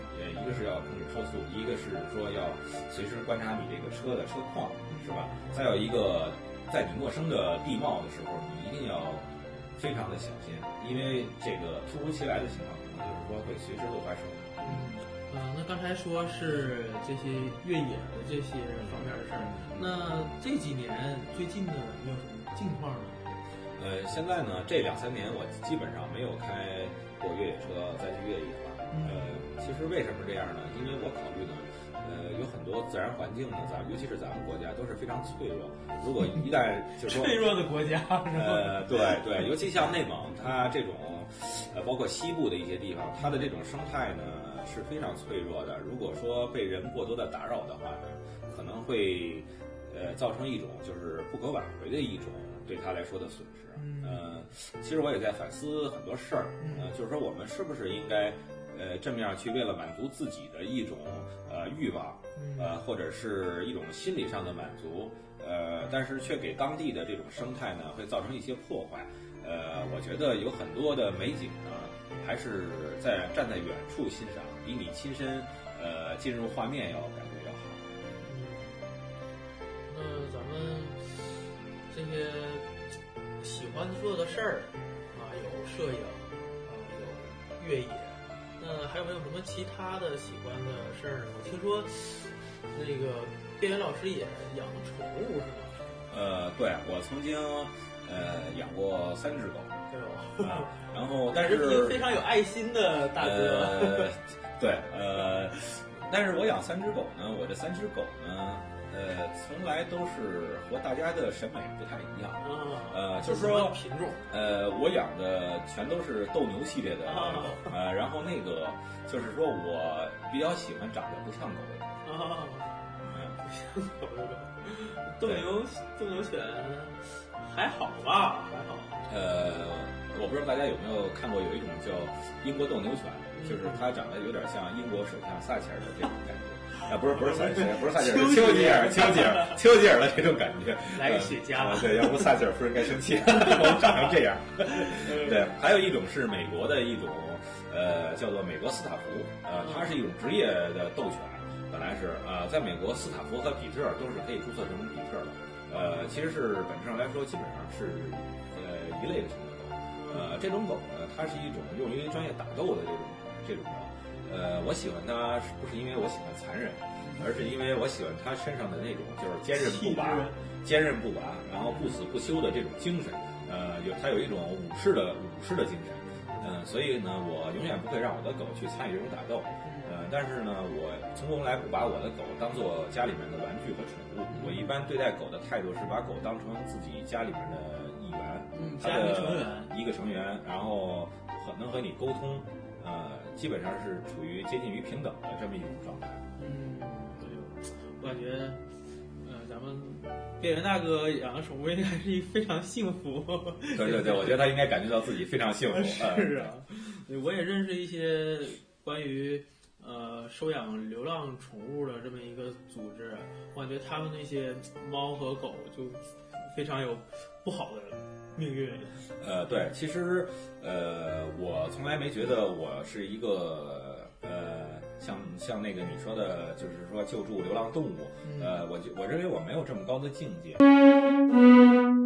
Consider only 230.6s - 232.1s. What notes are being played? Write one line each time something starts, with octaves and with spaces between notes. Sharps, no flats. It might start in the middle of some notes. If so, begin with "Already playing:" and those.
Already playing: C#4
B3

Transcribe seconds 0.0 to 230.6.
呃，一个是要控制车速，一个是说要随时观察你这个车的车况，是吧？再有一个，在你陌生的地貌的时候，你一定要非常的小心，因为这个突如其来的情况，可能就是说会随时都发生。刚才说是这些越野的这些方面的事儿，那这几年最近的有什么近况呢？呃，现在呢，这两三年我基本上没有开过越野车再去越野了。呃，其实为什么这样呢？因为我考虑呢，呃，有很多自然环境呢，咱尤其是咱们国家都是非常脆弱。如果一旦 就说脆弱的国家，呃，对对，尤其像内蒙，它这种呃，包括西部的一些地方，它的这种生态呢。是非常脆弱的。如果说被人过多的打扰的话呢，可能会，呃，造成一种就是不可挽回的一种对他来说的损失。嗯，其实我也在反思很多事儿。嗯，就是说我们是不是应该，呃，这么样去为了满足自己的一种呃欲望，呃，或者是一种心理上的满足，呃，但是却给当地的这种生态呢会造成一些破坏。呃，我觉得有很多的美景呢，还是在站在远处欣赏。比你亲身，呃，进入画面要感觉要好。嗯，那咱们这些喜欢做的事儿啊，有摄影啊，有越野，那还有没有什么其他的喜欢的事儿呢？我听说那个边缘老师也养宠物是吗？呃，对，我曾经呃养过三只狗，对吧？然后但是非常有爱心的大哥。对，呃，但是我养三只狗呢，我这三只狗呢，呃，从来都是和大家的审美不太一样，呃，就是说品种，呃，我养的全都是斗牛系列的狗，呃，然后那个就是说我比较喜欢长得不像狗的。狗，啊，不像狗的。狗，斗牛斗牛犬还好吧，还好，呃，我不知道大家有没有看过有一种叫英国斗牛犬。就是它长得有点像英国首相撒切尔的这种感觉，啊，不是不是撒切尔，不是撒切尔，丘吉尔，丘吉尔，丘吉尔的这种感觉， 来个雪茄，对，要不撒切尔夫人该生气， 我长成这样。对，还有一种是美国的一种，呃，叫做美国斯塔福，呃，它是一种职业的斗犬，本来是呃，在美国斯塔福和比特都是可以注册成比特的，呃，其实是本质上来说基本上是呃一类的犬狗，呃，这种狗呢，它是一种用于专业打斗的这种。这种的，呃，我喜欢它是不是因为我喜欢残忍，而是因为我喜欢他身上的那种就是坚韧不拔、坚韧不拔，然后不死不休的这种精神。呃，有他有一种武士的武士的精神。嗯、所以呢，我永远不会让我的狗去参与这种打斗。呃，但是呢，我从来不把我的狗当做家里面的玩具和宠物。我一般对待狗的态度是把狗当成自己家里面的一员，家庭成员一个成员，然后和能和你沟通，呃，基本上是处于接近于平等的这么一种状态。嗯，我感觉，呃，咱们边缘大哥养的宠物应该是一非常幸福。对对对，我觉得他应该感觉到自己非常幸福。是啊，对我也认识一些关于呃收养流浪宠物的这么一个组织，我感觉他们那些猫和狗就非常有不好的命运。呃，对，其实呃，我从来没觉得我是一个呃，像像那个你说的，就是说救助流浪动物，呃，我就我认为我没有这么高的境界。